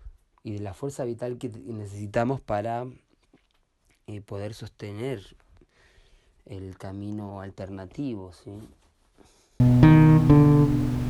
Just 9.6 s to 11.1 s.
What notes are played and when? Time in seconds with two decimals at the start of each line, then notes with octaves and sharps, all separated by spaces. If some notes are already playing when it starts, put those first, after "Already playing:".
Already playing: B2
9.83 D#3
10.30 D3